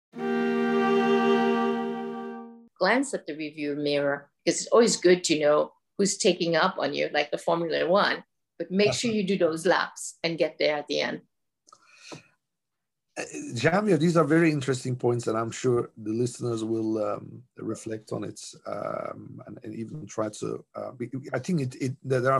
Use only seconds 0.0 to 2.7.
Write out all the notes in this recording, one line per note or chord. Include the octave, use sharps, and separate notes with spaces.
A#3 G4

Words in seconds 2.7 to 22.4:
glance at the review mirror because it's always good to know who's taking up on you, like the Formula One. But make sure you do those laps and get there at the end. Genevieve, these are very interesting points, and I'm sure the listeners will um, reflect on it um, and, and, even try to. Uh, I think it, it, there are